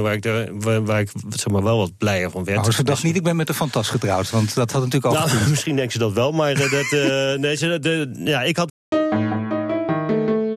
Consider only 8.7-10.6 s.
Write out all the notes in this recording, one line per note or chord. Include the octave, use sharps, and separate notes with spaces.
D#4
A2
A2
D#4
E4
D#3
A3
A3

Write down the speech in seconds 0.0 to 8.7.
Waar ik, daar, waar, waar ik zeg maar, wel wat blijer van werd. Maar ze dacht niet, ik ben met een fantast getrouwd. Want dat had natuurlijk ook. Nou, misschien denken ze dat wel, maar dat, uh, nee, ze, de, ja, ik had